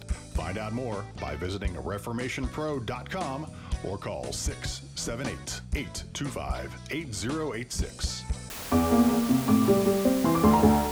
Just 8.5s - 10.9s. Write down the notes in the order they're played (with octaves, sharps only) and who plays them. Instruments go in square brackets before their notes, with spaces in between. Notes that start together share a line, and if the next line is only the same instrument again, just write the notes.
[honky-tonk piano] E2 D6
A#3
A#3
C3
A2 D6
G3
G3
C4
E3 C6
D6
D2 C6
A#5
D2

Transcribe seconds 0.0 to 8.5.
Find out more by visiting reformationpro.com or call 678 825 8086.